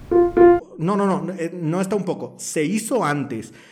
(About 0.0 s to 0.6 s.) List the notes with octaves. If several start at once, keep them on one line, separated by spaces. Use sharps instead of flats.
F4
F4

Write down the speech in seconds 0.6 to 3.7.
no, no, no, eh, no está un poco, se hizo antes